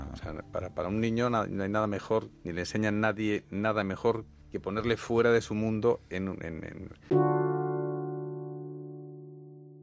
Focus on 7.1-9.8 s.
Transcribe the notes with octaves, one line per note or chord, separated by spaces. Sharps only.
D3 D4 F4 F#4